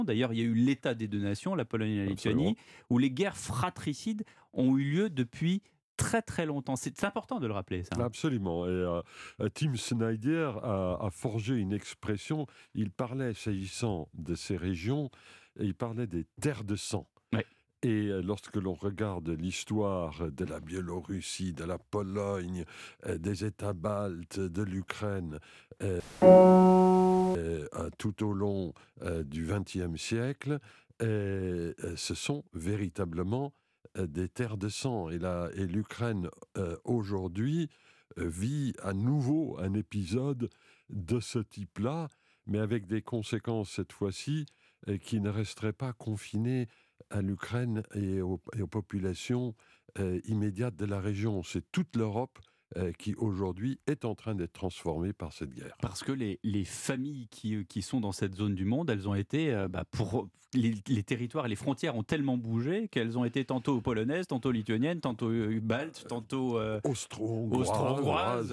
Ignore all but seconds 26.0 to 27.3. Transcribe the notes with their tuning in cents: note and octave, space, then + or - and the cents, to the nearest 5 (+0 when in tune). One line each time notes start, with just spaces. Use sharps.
F#3 +0 F#4 +0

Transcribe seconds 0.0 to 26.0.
D'ailleurs, il y a eu l'État des deux nations, la Pologne et la Lituanie, où les guerres fratricides ont eu lieu depuis très très longtemps. C'est important de le rappeler, ça. Absolument. Et euh, Tim Snyder a, a forgé une expression. Il parlait, s'agissant de ces régions, il parlait des terres de sang. Ouais. Et euh, lorsque l'on regarde l'histoire de la Biélorussie, de la Pologne, euh, des États baltes, de l'Ukraine,